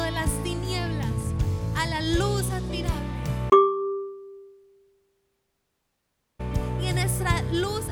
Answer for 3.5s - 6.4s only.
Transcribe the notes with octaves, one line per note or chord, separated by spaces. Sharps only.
G4 D6